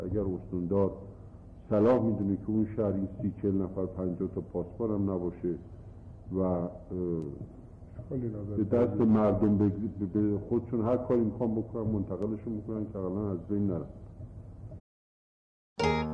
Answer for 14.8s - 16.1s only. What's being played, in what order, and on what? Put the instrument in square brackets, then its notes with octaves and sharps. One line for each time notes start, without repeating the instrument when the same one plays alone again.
[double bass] D#2 [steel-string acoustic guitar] G#4 A#4